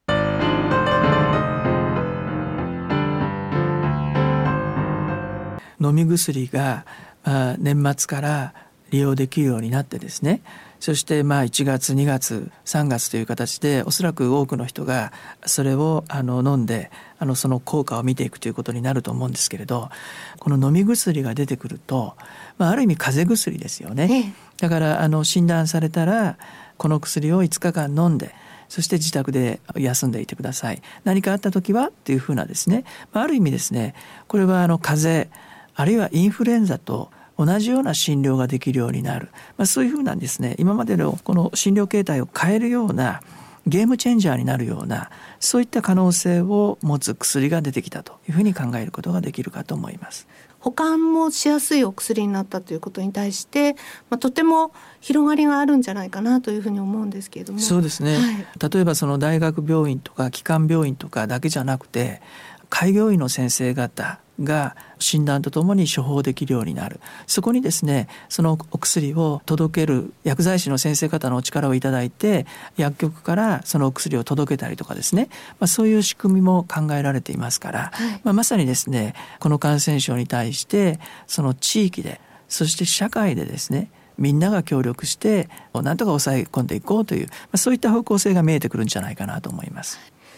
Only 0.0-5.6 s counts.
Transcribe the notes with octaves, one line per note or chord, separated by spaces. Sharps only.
G#1 D5
G#2 F3 G#3 D4
F1 C5
D5
C5
D#2 D3 G#3 D4
D5
F1 D#5
F2 C3 F3 G#3
F1 B4
D#2 D#3
F2
D3 G3 D4
G2
D3 F3
D2
D3 G3 C4
G#1 C5
G2 D#3
G1 C5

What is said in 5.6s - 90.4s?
飲み薬が、あ、年末から利用できるようになってですね そしてまあ1月2月3月という形でおそらく多くの人が それをあの飲んであのその効果を見ていくということになると思うんですけれどこの飲み薬が出てくると、まあ、ある意味風邪薬ですよね。だからあの診断されたら この薬を5日間飲んで そして自宅で休んでいてください。何かあった時はっていうふうなですね、まあ、ある意味ですねこれはあの風邪あるいはインフルエンザと同じような診療ができるようになる、まあ、そういうふうなんですね。今までのこの診療形態を変えるようなゲームチェンジャーになるようなそういった可能性を持つ薬が出てきたというふうに考えることができるかと思います。保管もしやすいお薬になったということに対して、まあ、とても広がりがあるんじゃないかなというふうに思うんですけれども。そうですね、はい、例えばその大学病院とか基幹病院とかだけじゃなくて開業医の先生方が診断とともに処方できるようになる。そこにですねそのお薬を届ける薬剤師の先生方のお力をいただいて薬局からそのお薬を届けたりとかですね、まあ、そういう仕組みも考えられていますから、はい、まあ、まさにですねこの感染症に対してその地域でそして社会でですねみんなが協力してなんとか抑え込んでいこうという、まあ、そういった方向性が見えてくるんじゃないかなと思います。